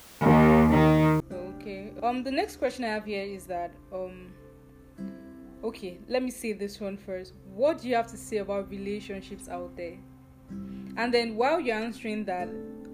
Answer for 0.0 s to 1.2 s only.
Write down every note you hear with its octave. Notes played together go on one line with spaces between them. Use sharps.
D#2
D#3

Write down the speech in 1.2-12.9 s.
Okay. Um, the next question I have here is that um. Okay, let me say this one first. What do you have to say about relationships out there? And then while you're answering that,